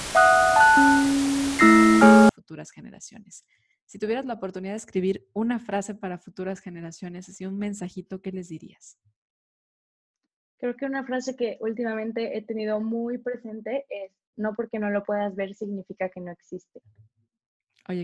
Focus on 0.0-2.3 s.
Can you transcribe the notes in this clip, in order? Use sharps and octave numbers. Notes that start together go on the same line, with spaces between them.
E5 F#5 D#6 F#6
A5 F#6
C#4
A3 E4 E6 A#6 C7
A3 G#4 C#5 G#5 F6